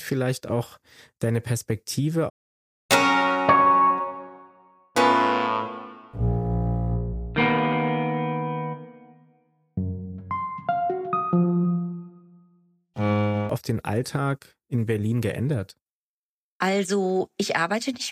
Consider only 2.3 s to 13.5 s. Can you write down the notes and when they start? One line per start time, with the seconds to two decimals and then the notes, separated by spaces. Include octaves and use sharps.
2.91 F#3 C#4 A#4
3.49 C#5
4.96 A2 B3 C#4 E4 F4 A#4 B4
6.16 A#1
7.36 D#3 A#3 B3
9.77 F#2
10.31 C6
10.69 F5
10.90 F#4
11.13 D#6
11.33 F3
12.97 G#2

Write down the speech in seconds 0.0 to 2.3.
vielleicht auch deine Perspektive